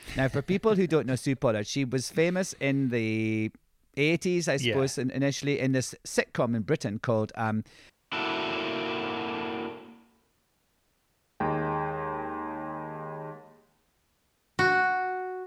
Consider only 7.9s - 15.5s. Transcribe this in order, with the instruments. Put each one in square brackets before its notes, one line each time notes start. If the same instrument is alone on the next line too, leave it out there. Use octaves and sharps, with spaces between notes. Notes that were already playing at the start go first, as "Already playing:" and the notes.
[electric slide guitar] A#3 D4 E4 F#4 A4
[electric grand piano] D#2 G#3 G5
[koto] F#4